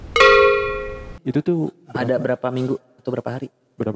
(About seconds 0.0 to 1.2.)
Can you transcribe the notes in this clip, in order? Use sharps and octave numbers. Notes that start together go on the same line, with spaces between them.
A#4
G#4 C5